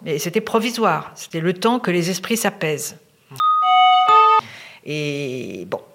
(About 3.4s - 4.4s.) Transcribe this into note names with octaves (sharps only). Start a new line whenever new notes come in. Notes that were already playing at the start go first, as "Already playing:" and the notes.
Already playing: D#6
F#5
A4 D#6